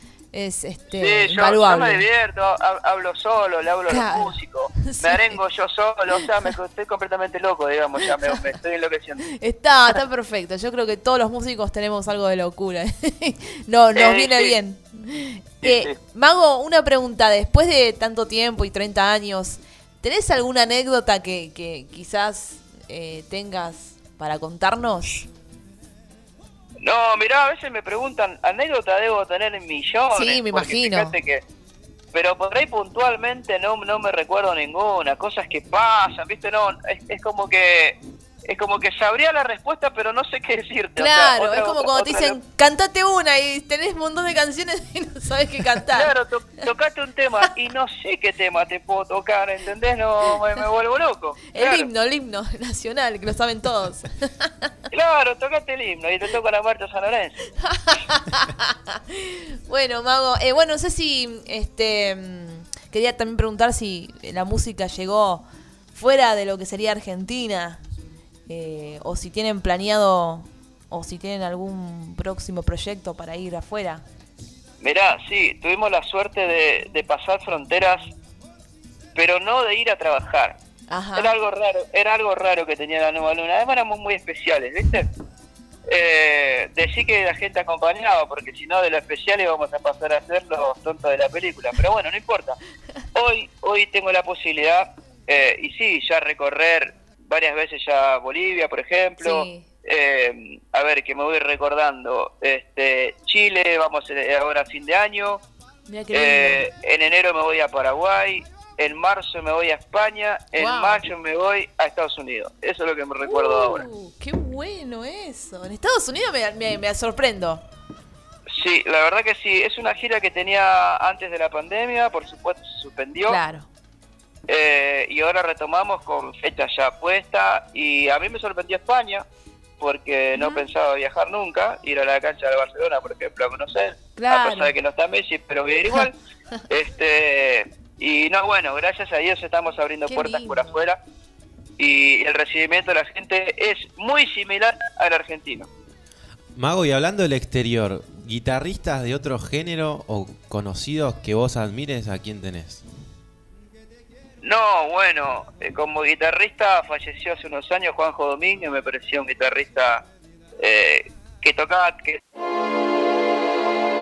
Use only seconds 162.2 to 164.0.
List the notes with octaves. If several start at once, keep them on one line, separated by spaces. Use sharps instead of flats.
A3 D4 F4 G#4 B4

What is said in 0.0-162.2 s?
es este Sí, yo, me divierto, hab- hablo solo, le hablo a Claro. los músicos, Sí. me arengo yo solo, o sea, me, estoy completamente loco, digamos, ya me, me estoy enloqueciendo. Está, está perfecto. Yo creo que todos los músicos tenemos algo de locura. no, nos Eh, viene sí. bien. Eh. Mago, una pregunta. Después de tanto tiempo y 30 años, ¿tenés alguna anécdota que, que quizás eh, tengas para contarnos? No, mirá, a veces me preguntan, anécdota debo tener en millones. Sí, me imagino. que, pero por ahí puntualmente no, no me recuerdo ninguna, cosas que pasan, ¿viste? No, es, es como que es como que sabría la respuesta, pero no sé qué decirte. o sea, Claro, otra- es como otra- cuando te dicen, cantate una y tenés un montón de canciones y no sabes qué cantar. Claro, to- tocaste un tema y no sé qué tema te puedo tocar, ¿entendés? No, me, me vuelvo loco. El Claro. himno, el himno nacional, que lo saben todos. Claro, tocaste el himno y te toca la marcha San Lorenzo. bueno, Mago, eh, bueno, no sé si este mm, quería también preguntar si la música llegó fuera de lo que sería Argentina eh, o si tienen planeado o si tienen algún próximo proyecto para ir afuera. Mirá, sí, tuvimos la suerte de, de pasar fronteras, pero no de ir a trabajar. Ajá. Era algo raro, era algo raro que tenía la nueva luna. Además éramos muy especiales, ¿viste? Eh, decí que la gente acompañaba, porque si no de lo especial íbamos a pasar a ser los tontos de la película. Pero bueno, no importa. Hoy, hoy tengo la posibilidad, eh, y sí, ya recorrer varias veces ya Bolivia, por ejemplo. Sí. Eh, a ver, que me voy recordando. Este, Chile, vamos eh, ahora a fin de año. Eh, en enero me voy a Paraguay, en marzo me voy a España, en Wow. mayo me voy a Estados Unidos. Eso es lo que me recuerdo Uh, ahora. Qué bueno eso. En Estados Unidos me, me- me sorprendo. Sí, la verdad que sí. Es una gira que tenía antes de la pandemia, por supuesto se suspendió. Claro. Eh, y ahora retomamos con fecha ya puesta. Y a mí me sorprendió España, porque no pensaba viajar nunca, ir a la cancha de Barcelona, por ejemplo, a conocer. Claro. A pesar de que no está Messi, pero voy a ir igual. este Y no, bueno, gracias a Dios estamos abriendo Qué puertas lindo. por afuera. Y el recibimiento de la gente es muy similar al argentino. Mago, y hablando del exterior, guitarristas de otro género o conocidos que vos admires, ¿a quién tenés? No, bueno, eh, como guitarrista falleció hace unos años Juanjo Domínguez, me pareció un guitarrista eh, que tocaba que